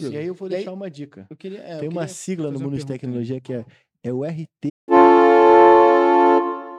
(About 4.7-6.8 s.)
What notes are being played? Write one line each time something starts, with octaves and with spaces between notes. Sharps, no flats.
C#4 F4 A4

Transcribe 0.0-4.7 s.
tranquilo. E aí eu vou E aí- deixar uma dica. Eu queria, é, eu Tem uma sigla no mundo de tecnologia que é, é o